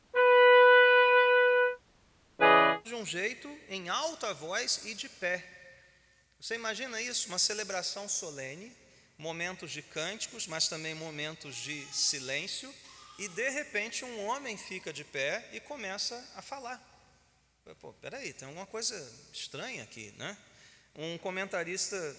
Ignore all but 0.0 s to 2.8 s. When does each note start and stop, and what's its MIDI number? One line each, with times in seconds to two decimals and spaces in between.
0.15 1.69 71
2.41 2.70 49
2.41 2.70 52
2.41 2.70 68
2.41 2.70 71
2.41 2.70 74
2.41 2.70 75